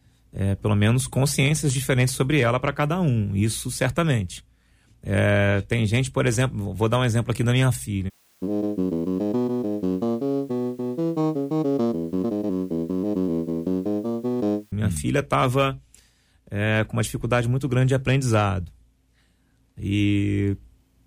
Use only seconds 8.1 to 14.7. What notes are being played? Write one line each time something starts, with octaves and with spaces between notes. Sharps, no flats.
F#2
G#2
G#2
F#2
E2
F#2
G#2
B2
B2
G#2
F#2
A#2
C#3
B2
B2
E3
D#3
C#3
D#3
C#3
A#2
E2
F#2
A#2
G#2
G#2
F#2
E2
F#2
G#2
F#2
E2
E2
F#2
G#2
A#2
B2
G#2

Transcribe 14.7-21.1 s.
Minha hum. filha estava é, com uma dificuldade muito grande de aprendizado. E,